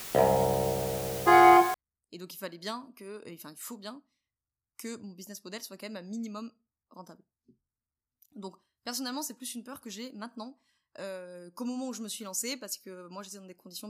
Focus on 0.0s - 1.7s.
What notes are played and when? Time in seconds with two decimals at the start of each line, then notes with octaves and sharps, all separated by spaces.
0.15 C2 F#2
1.27 F4 G#4 F#5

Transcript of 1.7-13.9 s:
Et donc, il fallait bien que, enfin, il faut bien que mon business model soit quand même un minimum rentable. Donc, personnellement, c'est plus une peur que j'ai maintenant, euh, qu'au moment où je me suis lancée, parce que moi j'étais dans des conditions